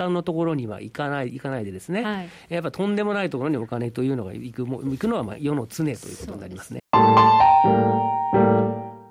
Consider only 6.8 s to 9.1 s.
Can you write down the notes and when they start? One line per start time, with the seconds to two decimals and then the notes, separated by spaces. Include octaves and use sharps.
6.93 A2 G3 A#3 A5 C6
7.17 A5 C6
7.40 G5 A#5
7.64 A2 G3 A#3
8.33 A2 G3 A#3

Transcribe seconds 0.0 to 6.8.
のところには行かない、行かないでですね、はい。やっぱとんでもないところにお金というのが行くも行くのはまあ世の常ということになりますね。